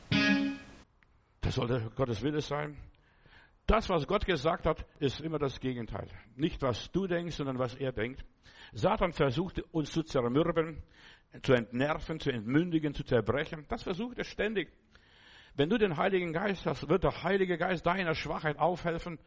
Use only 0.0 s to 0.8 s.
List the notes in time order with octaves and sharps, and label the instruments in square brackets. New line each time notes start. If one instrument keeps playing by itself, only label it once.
[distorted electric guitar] G#3 [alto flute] C#4